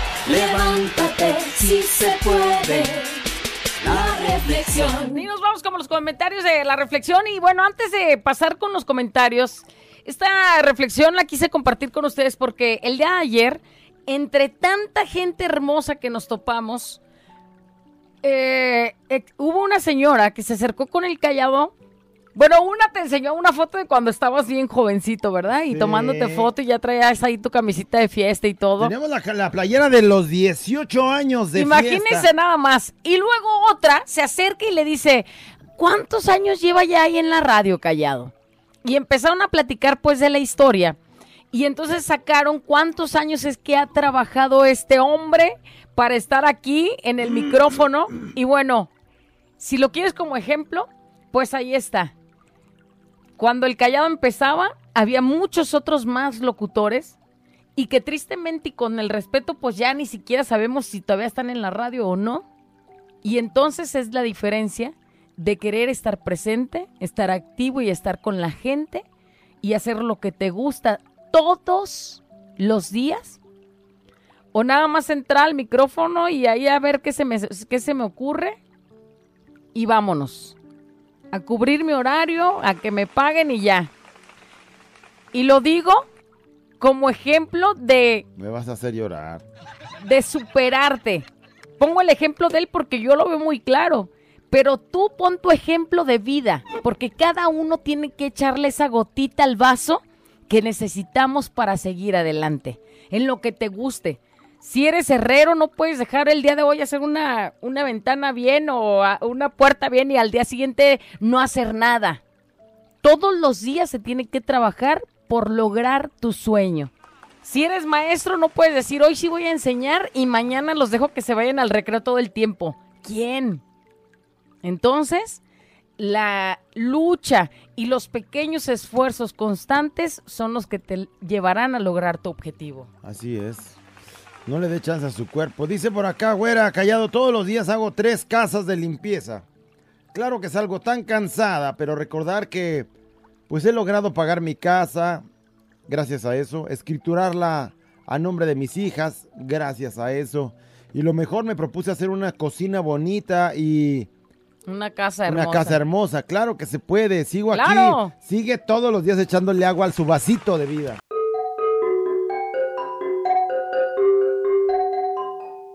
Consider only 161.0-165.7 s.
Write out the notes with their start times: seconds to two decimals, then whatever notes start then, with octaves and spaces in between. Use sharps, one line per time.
161.11 A4
161.34 F#5
161.58 A4
161.82 F#4
162.06 F#4
162.30 G5
162.54 C5
162.77 B5
163.01 F#4
163.25 F#5
163.50 C5
163.73 C5
163.97 G4
164.21 C5
164.45 G4
164.69 F#5
164.93 F#5
165.17 C6
165.40 A5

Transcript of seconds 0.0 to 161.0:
levántate, si se puede. La reflexión. Y nos vamos con los comentarios de la reflexión. Y bueno, antes de pasar con los comentarios, esta reflexión la quise compartir con ustedes porque el día de ayer, entre tanta gente hermosa que nos topamos, eh, eh, hubo una señora que se acercó con el callado. Bueno, una te enseñó una foto de cuando estabas bien jovencito, ¿verdad? Y Sí. tomándote foto y ya traías ahí tu camisita de fiesta y todo. Teníamos la, la playera de los 18 años de Imagínense fiesta. nada más. Y luego otra se acerca y le dice, ¿cuántos años lleva ya ahí en la radio callado? Y empezaron a platicar pues de la historia. Y entonces sacaron cuántos años es que ha trabajado este hombre para estar aquí en el micrófono. Y bueno, si lo quieres como ejemplo, pues ahí está. Cuando el callado empezaba, había muchos otros más locutores y que tristemente y con el respeto, pues ya ni siquiera sabemos si todavía están en la radio o no. Y entonces es la diferencia de querer estar presente, estar activo y estar con la gente y hacer lo que te gusta todos los días. O nada más entrar al micrófono y ahí a ver qué se me, qué se me ocurre y vámonos. A cubrir mi horario, a que me paguen y ya. Y lo digo como ejemplo de Me vas a hacer llorar. de superarte. Pongo el ejemplo de él porque yo lo veo muy claro. Pero tú pon tu ejemplo de vida, porque cada uno tiene que echarle esa gotita al vaso que necesitamos para seguir adelante, en lo que te guste. Si eres herrero, no puedes dejar el día de hoy hacer una, una ventana bien o una puerta bien y al día siguiente no hacer nada. Todos los días se tiene que trabajar por lograr tu sueño. Si eres maestro, no puedes decir hoy sí voy a enseñar y mañana los dejo que se vayan al recreo todo el tiempo. ¿Quién? Entonces, la lucha y los pequeños esfuerzos constantes son los que te llevarán a lograr tu objetivo. Así es. No le dé chance a su cuerpo. Dice por acá, güera, callado, todos los días hago tres casas de limpieza. Claro que salgo tan cansada, pero recordar que pues he logrado pagar mi casa, gracias a eso, escriturarla a nombre de mis hijas, gracias a eso. Y lo mejor me propuse hacer una cocina bonita y Una casa hermosa. una casa hermosa. Claro que se puede. Sigo ¡Claro! aquí. Sigue todos los días echándole agua al su vasito de vida.